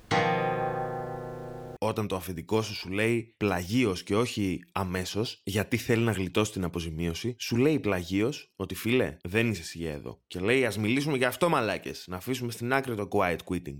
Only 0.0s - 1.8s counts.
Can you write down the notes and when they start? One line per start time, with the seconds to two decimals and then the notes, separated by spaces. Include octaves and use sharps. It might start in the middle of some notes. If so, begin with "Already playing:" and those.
0.11 B2 D#3 F3 G4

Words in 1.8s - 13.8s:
Όταν το αφεντικό σου σου λέει πλαγίως και όχι αμέσως, γιατί θέλει να γλιτώσει την αποζημίωση, σου λέει πλαγίως ότι φίλε, δεν είσαι εσύ εδώ. Και λέει ας μιλήσουμε για αυτό μαλάκες, να αφήσουμε στην άκρη το quiet quitting.